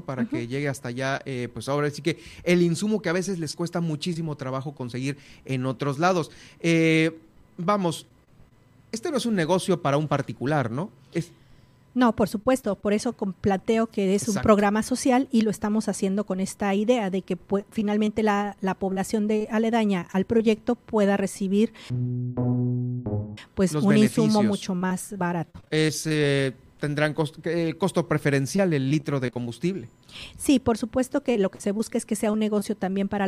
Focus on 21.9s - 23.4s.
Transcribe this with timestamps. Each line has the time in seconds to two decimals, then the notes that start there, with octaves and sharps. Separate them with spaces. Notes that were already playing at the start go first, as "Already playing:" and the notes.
Already playing: B2
22.37 B2
23.06 G#2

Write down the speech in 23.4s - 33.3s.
pues un insumo mucho más barato. Es eh, tendrán eh, costo, preferencial el litro de combustible. Sí, por supuesto que lo que se busca es que sea un negocio también para